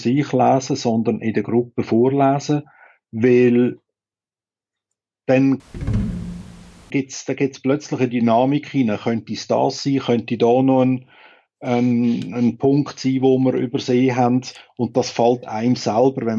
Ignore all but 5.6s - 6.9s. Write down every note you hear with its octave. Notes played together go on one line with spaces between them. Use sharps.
F3
C#3
G#2
G#3
F3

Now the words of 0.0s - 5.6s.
sich lesen, sondern in der Gruppe vorlesen weil dann